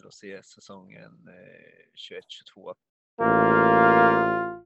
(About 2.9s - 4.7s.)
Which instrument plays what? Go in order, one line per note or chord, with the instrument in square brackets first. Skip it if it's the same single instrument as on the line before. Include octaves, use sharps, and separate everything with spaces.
[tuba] A1 [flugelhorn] A#3 [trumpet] F4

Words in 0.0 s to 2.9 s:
LHC-säsongen eh, 21-22.